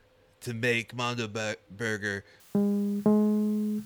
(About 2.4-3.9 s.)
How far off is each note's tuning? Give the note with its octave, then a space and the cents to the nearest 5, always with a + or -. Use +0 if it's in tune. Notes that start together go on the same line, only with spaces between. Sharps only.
G#3 -40
G#3 +30